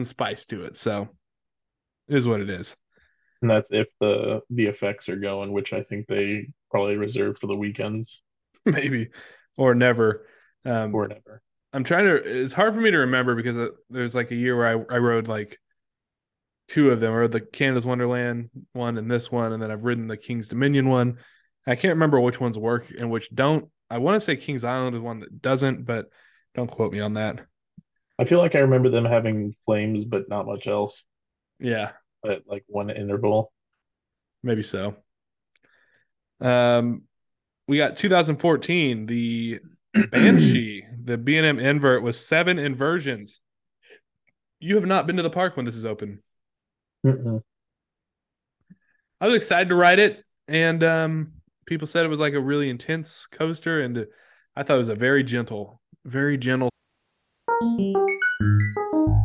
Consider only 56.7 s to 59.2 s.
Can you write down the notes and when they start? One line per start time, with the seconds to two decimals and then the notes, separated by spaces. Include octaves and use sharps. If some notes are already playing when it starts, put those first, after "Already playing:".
57.48 A#4
57.61 A#3
57.78 G3
57.95 G4
58.08 C#7
58.22 F#6
58.40 G#2
58.60 B6
58.77 G#4
58.93 D#4
59.07 G#1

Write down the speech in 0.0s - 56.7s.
spice to it. So it is what it is. And that's if the the effects are going, which I think they probably reserve for the weekends Maybe or never. Um, or never. I'm trying to. It's hard for me to remember because uh, there's like a year where I, I rode like two of them, or the Canada's Wonderland one and this one, and then I've ridden the King's Dominion one. I can't remember which ones work and which don't. I want to say King's Island is one that doesn't, but don't quote me on that. I feel like I remember them having flames, but not much else Yeah, at like one interval. maybe so. Um, we got 2014, the Banshee, the B&M invert was seven inversions. You have not been to the park when this is open. Mm-mm. I was excited to ride it, and um, people said it was like a really intense coaster, and I thought it was a very gentle, very gentle